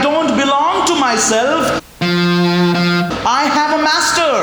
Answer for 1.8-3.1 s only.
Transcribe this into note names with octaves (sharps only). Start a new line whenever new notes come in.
F3
F3